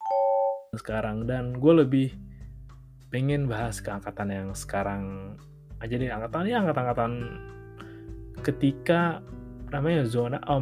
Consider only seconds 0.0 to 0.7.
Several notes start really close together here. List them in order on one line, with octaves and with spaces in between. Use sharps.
A5 G5 C#5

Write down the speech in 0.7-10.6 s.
sekarang. Dan gue lebih pengen bahas ke angkatan yang sekarang aja deh angkatan ya angkatan-angkatan ketika namanya zona oh